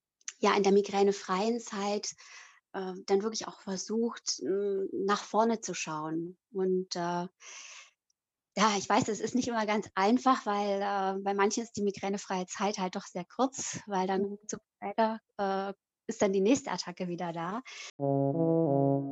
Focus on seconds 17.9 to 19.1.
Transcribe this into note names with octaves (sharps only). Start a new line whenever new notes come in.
C#3
E3
C#3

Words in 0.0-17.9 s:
ja in der migränefreien Zeit äh, dann wirklich auch versucht, mm, nach vorne zu schauen. Und äh, ja, ich weiß, es ist nicht immer ganz einfach, weil äh, bei manchen ist die migränefreie Zeit halt doch sehr kurz, weil dann mhm. zu später äh, ist dann die nächste Attacke wieder da.